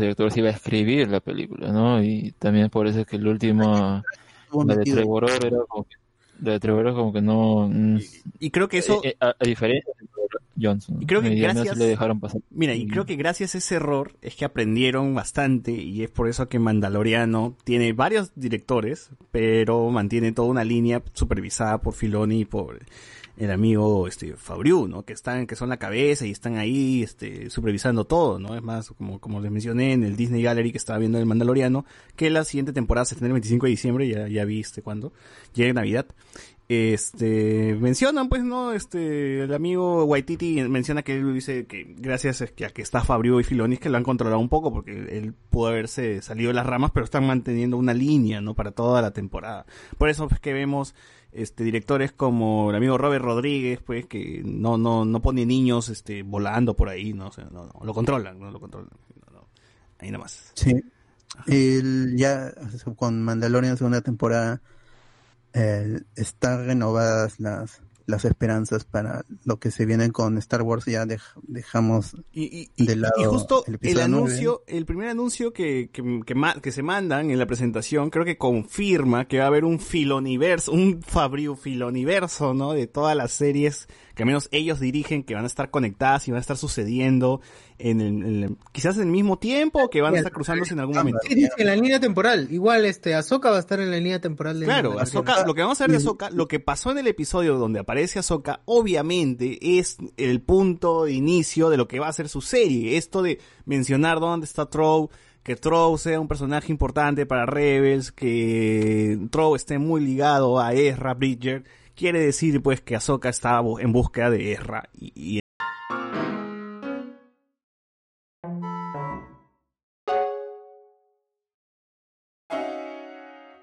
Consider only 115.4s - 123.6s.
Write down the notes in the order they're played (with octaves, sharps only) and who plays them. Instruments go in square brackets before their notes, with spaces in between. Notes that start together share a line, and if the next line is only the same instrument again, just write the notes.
[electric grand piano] A#5 C6 F6 A6
A#2 C4 C#6 D6 E6 F6
G#2 C3 D#3 A#3 B3 E4
G#3
B3 C#4
[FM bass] F3
[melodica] A4 B5
[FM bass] D3 [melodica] F#3 E4 E5
[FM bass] C2
[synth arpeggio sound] G#4 C#5 F#5
[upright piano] C#4 D#4 F#4 E5 F5 G#5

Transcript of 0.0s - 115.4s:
directores iba a escribir la película, ¿no? Y también por eso es que el último, la de. Trevor era como que, de Trevor era como que no, mm, Y creo que eso, eh, eh, a, a diferencia de Johnson. Y creo que Y gracias- le dejaron pasar. Mira, y creo que gracias a ese error es que aprendieron bastante y es por eso que Mandaloriano tiene varios directores, pero mantiene toda una línea supervisada por Filoni y por el amigo este Fabriu, ¿no? Que están que son la cabeza y están ahí este supervisando todo, ¿no? Es más como como les mencioné en el Disney Gallery que estaba viendo el Mandaloriano, que la siguiente temporada se tendrá el 25 de diciembre, ya ya viste cuando llega Navidad. Este, mencionan pues, ¿no? Este, el amigo Waititi menciona que él dice que gracias a que, está Fabio y Filoni es que lo han controlado un poco porque él pudo haberse salido de las ramas, pero están manteniendo una línea, ¿no? Para toda la temporada. Por eso es que vemos este directores como el amigo Robert Rodríguez, pues, que no, no, no pone niños, este, volando por ahí, ¿no? O no, lo controlan, no lo controlan. No, no. Ahí nomás. Sí. El, ya con Mandalorian segunda temporada están renovadas las las esperanzas para lo que se viene con Star Wars ya dej- dejamos y, de lado Y justo el el, anuncio, el primer anuncio que, que, que, ma- que se mandan en la presentación, creo que confirma que va a haber un filoniverso, un Fabriu filoniverso, ¿no? De todas las series que al menos ellos dirigen, que van a estar conectadas y van a estar sucediendo en el, en el- quizás en el mismo tiempo o que van a estar cruzándose en algún momento. Sí, dice, en la línea temporal. Igual, este, Ahsoka va a estar en la línea temporal de Claro. Ahsoka, lo que vamos a ver de Ahsoka, lo que pasó en el episodio donde aparece Ahsoka, obviamente es el punto de inicio de lo que va a ser su serie. Esto de mencionar dónde está Trow, que Trow sea un personaje importante para Rebels, que Trow esté muy ligado a Ezra Bridger, quiere decir pues que Ahsoka está en búsqueda de Ezra y, y